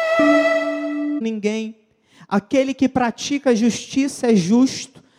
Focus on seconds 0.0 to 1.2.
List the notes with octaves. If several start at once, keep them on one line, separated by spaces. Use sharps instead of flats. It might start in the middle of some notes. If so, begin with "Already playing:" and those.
Already playing: E5
D4